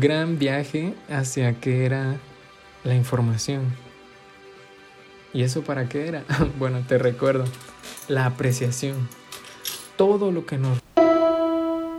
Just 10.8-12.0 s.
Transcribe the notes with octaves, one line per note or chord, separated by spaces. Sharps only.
E4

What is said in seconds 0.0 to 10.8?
gran viaje hacia qué era la información. ¿Y eso para qué era? bueno, te recuerdo, la apreciación. Todo lo que nos